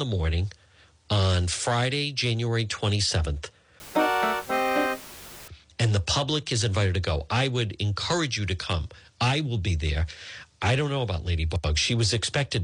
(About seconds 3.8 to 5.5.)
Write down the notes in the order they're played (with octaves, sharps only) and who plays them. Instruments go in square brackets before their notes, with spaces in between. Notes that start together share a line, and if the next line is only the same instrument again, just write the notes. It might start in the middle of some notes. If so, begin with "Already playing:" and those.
[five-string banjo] C4 D#4 [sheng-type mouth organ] F#4 A#4 D5 F#5 A5
[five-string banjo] A3
[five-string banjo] A3 [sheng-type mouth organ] C4 G4 C5 D#5
[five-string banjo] D4 F#4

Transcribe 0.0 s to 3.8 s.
the morning on Friday, January 27th,